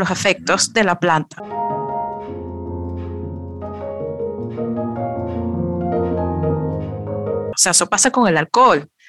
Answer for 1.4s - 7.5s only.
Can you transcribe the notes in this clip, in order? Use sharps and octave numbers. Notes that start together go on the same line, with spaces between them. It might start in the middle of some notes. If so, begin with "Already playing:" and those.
Already playing: G#3 D#5 G#5
G#3 F5 A#5
C#3 D#5 G#5
G#3 F5 A#5
G#3
F2
G#3
F2
G#3
G#3
C#3
G#3
G#3 D#5 G#5
G#3 C#5
C#3 A#4
G#3 A#4
A#2
A#3 A#4 D#5
A#2 D#5 G#5
A#2 C#5 F5
F2
A#3
F3
F3
F5
F2 A#4 D#5
F2
D#5 G#5
D#3
A#4 D#5
F2
G#2
G#2
G#2 C#5
G#2 A#4 D#5